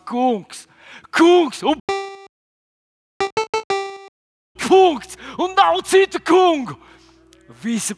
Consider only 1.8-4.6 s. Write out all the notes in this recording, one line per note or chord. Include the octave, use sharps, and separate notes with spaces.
G4
G4
A4
A4
G4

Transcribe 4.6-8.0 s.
punkts, un nav citu kungu. Visi